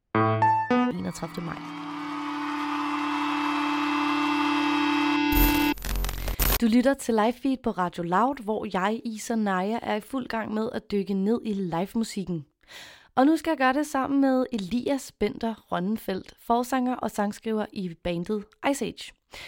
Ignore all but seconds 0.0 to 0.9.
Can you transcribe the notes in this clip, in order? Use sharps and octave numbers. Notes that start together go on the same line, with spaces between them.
A2
A5
B3